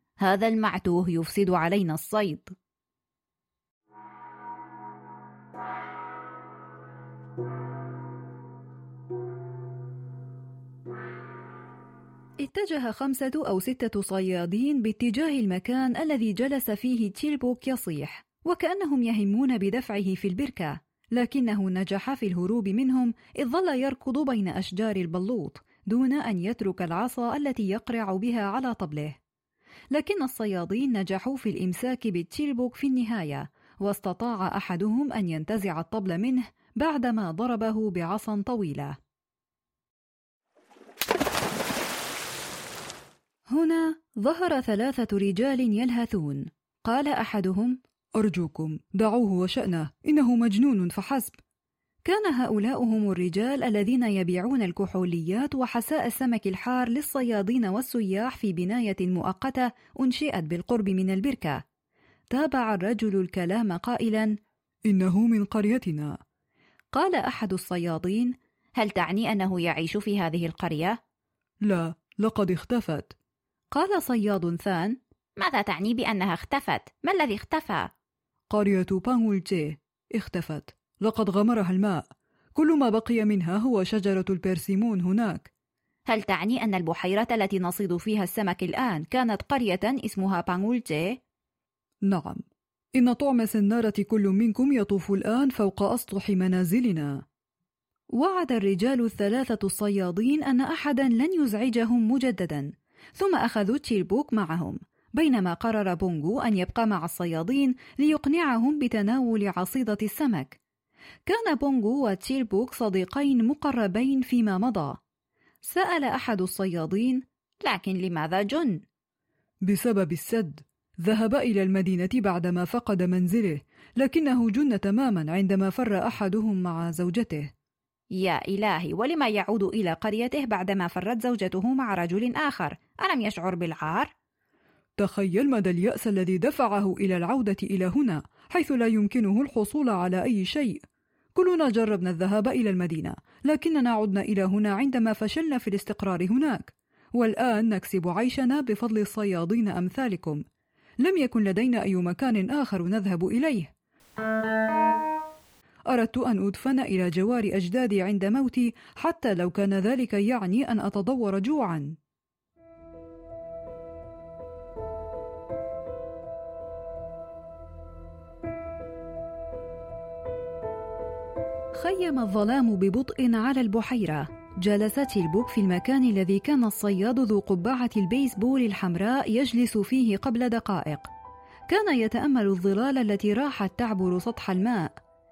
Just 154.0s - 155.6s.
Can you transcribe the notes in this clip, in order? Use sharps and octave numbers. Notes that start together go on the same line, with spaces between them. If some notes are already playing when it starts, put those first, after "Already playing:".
A3
A3
D#4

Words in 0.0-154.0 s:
هذا المعتوه يفسد علينا الصيد. اتجه خمسة أو ستة صيادين باتجاه المكان الذي جلس فيه تشيلبوك يصيح وكأنهم يهمون بدفعه في البركة لكنه نجح في الهروب منهم إذ ظل يركض بين أشجار البلوط دون أن يترك العصا التي يقرع بها على طبله. لكن الصيادين نجحوا في الإمساك بالتيلبوك في النهاية واستطاع أحدهم أن ينتزع الطبل منه بعدما ضربه بعصا طويلة. هنا ظهر ثلاثة رجال يلهثون. قال أحدهم أرجوكم دعوه وشأنه إنه مجنون فحسب. كان هؤلاء هم الرجال الذين يبيعون الكحوليات وحساء السمك الحار للصيادين والسياح في بناية مؤقتة أنشئت بالقرب من البركة. تابع الرجل الكلام قائلا إنه من قريتنا. قال أحد الصيادين هل تعني أنه يعيش في هذه القرية؟ لا لقد اختفت. قال صياد ثان ماذا تعني بأنها اختفت؟ ما الذي اختفى؟ قرية بانغولتي. اختفت. لقد غمرها الماء. كل ما بقي منها هو شجرة البرسيمون هناك. هل تعني أن البحيرة التي نصيد فيها السمك الآن كانت قرية اسمها بانغولتي؟ نعم. إن طعم سنارة كل منكم يطوف الآن فوق أسطح منازلنا. وعد الرجال الثلاثة الصيادين أن أحدا لن يزعجهم مجددا. ثم أخذوا تشيلبوك معهم بينما قرر بونغو أن يبقى مع الصيادين ليقنعهم بتناول عصيدة السمك. كان بونغو وتشيلبوك صديقين مقربين فيما مضى. سأل أحد الصيادين لكن لماذا جن؟ بسبب السد. ذهب إلى المدينة بعدما فقد منزله لكنه جن تماما عندما فر أحدهم مع زوجته. يا إلهي ولما يعود إلى قريته بعدما فرت زوجته مع رجل آخر؟ ألم يشعر بالعار؟ تخيل مدى اليأس الذي دفعه إلى العودة إلى هنا حيث لا يمكنه الحصول على أي شيء. كلنا جربنا الذهاب إلى المدينة لكننا عدنا إلى هنا عندما فشلنا في الاستقرار هناك. والآن نكسب عيشنا بفضل الصيادين أمثالكم. لم يكن لدينا أي مكان آخر نذهب إليه.